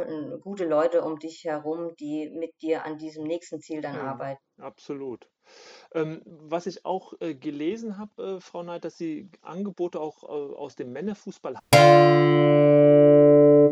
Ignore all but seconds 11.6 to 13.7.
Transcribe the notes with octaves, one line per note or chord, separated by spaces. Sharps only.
D3 F4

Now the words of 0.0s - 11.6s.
äh, gute Leute um dich herum, die mit dir an diesem nächsten Ziel dann mhm, arbeiten. Absolut. Ähm, was ich auch äh, gelesen habe, äh, Frau Neid, dass Sie Angebote auch äh, aus dem Männerfußball